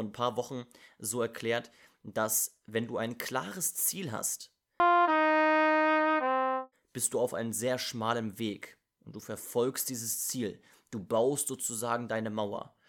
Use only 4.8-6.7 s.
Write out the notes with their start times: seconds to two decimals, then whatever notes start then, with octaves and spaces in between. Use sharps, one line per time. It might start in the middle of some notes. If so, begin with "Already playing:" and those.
Already playing: F4
5.08 D#4
6.21 C4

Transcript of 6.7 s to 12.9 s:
bist du auf einem sehr schmalen Weg und du verfolgst dieses Ziel. Du baust sozusagen deine Mauer.